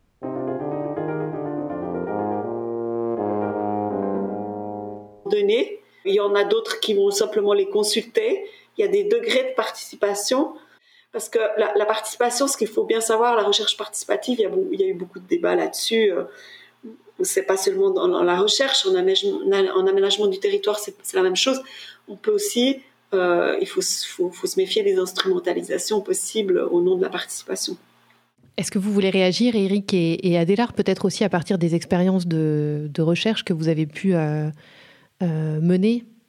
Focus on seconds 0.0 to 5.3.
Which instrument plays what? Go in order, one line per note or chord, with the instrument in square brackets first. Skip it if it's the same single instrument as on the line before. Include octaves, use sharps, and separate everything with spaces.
[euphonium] C3 [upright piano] C4 D#4
[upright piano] D4 F4
F4 G#4
[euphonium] D3 [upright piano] D#4 G4
[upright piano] D#4 G4
D#4 G4
[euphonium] D#3 [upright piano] F4 G#4
[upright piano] G4 A#4
F4 G#4
[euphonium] D3 [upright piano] D#4 G4
[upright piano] D4 F4
C4 D#4
[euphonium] F2 [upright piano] D4 F4
[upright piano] D#4 G4
G4 A#4
[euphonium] G#2 [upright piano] G4 A#4
[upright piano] F4 G#4
G4 A#4
[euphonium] A#2
[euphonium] G#2 [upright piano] F4 G#4
[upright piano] G#4 C5
G4 A#4
[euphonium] G#2
[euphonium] G2 [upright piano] G#3 C4
[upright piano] G#3 C4
G3 A#3
[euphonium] G#2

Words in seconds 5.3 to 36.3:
donné. Il y en a d'autres qui vont simplement les consulter. Il y a des degrés de participation. Parce que la, participation, ce qu'il faut bien savoir, la recherche participative, il y a eu beaucoup de débats là-dessus. C'est pas seulement dans, la recherche, en aménagement, en aménagement du territoire, c'est la même chose. On peut aussi, euh, il faut, faut, faut, se méfier des instrumentalisations possibles au nom de la participation. Est-ce que vous voulez réagir, Eric et, et Adélard, peut-être aussi à partir des expériences de, recherche que vous avez pu euh, euh, mener?